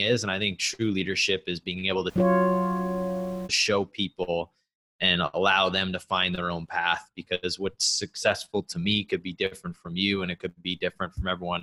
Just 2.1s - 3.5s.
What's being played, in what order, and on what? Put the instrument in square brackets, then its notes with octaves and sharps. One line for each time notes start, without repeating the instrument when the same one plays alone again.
[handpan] F#3 F4 C#5